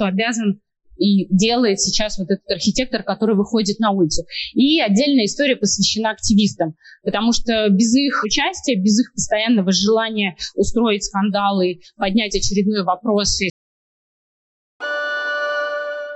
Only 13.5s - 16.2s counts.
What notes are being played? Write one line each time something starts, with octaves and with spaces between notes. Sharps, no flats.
D5 F#6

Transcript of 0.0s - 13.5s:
обязан и делает сейчас вот этот архитектор, который выходит на улицу. И отдельная история посвящена активистам, потому что без их участия, без их постоянного желания устроить скандалы, поднять очередной вопрос и